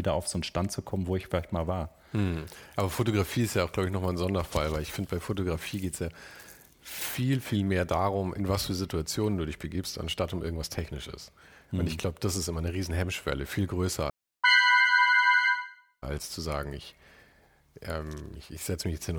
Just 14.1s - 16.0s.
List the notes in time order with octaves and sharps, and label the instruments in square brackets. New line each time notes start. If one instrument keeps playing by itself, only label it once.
[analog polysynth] B5 F#6 G6 C7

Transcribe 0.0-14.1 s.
wieder auf so einen Stand zu kommen, wo ich vielleicht mal war. Hm. Aber Fotografie ist ja auch, glaube ich, nochmal ein Sonderfall, weil ich finde, bei Fotografie geht es ja viel, viel mehr darum, in was für Situationen du dich begibst, anstatt um irgendwas Technisches. Und ich glaube, das ist immer eine riesen Hemmschwelle, viel größer